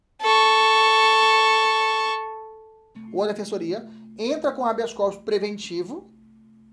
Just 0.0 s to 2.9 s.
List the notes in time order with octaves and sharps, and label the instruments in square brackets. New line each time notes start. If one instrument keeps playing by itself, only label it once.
[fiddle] A4 C#6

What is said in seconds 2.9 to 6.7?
ou a defensoria, entra com habeas corpus preventivo.